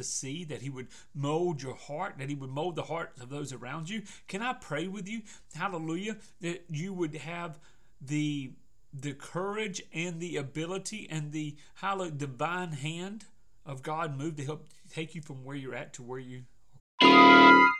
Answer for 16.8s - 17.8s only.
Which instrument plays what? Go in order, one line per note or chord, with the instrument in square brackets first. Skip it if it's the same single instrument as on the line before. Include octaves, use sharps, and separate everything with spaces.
[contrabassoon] D#1 [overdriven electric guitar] E4 F5 [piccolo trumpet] B5 [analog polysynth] D#6 F6 C7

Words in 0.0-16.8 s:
see, that He would mold your heart, that He would mold the hearts of those around you? Can I pray with you, hallelujah, that you would have the the courage and the ability and the hallowed divine hand of God move to help take you from where you're at to where you are